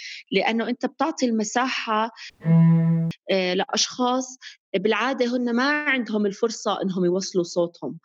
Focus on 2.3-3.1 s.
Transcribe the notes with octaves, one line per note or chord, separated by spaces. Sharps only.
E3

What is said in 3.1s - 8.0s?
لأشخاص بالعادة هن ما عندهم الفرصة إنهم يوصلوا صوتهم.